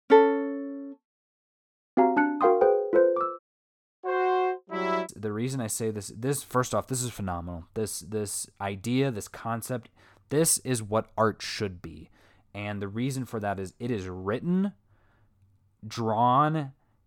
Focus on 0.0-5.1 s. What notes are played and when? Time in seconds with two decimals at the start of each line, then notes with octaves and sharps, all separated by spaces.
0.10 C#4 A4
1.97 C4 F#4 G4 F5 G#5 A#5
2.17 D4 A5 F#6 C#7
2.41 F#4 A#4 F5 G5 C6 D#6
2.61 G#4 B4 C5 G5
2.93 F4 A4 B4 C5
3.16 D6 E6
4.06 F#4 C5
4.70 F#3 G3 E4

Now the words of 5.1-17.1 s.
the reason I say this, this first off, this is phenomenal. This this idea, this concept, this is what art should be, and the reason for that is it is written, drawn,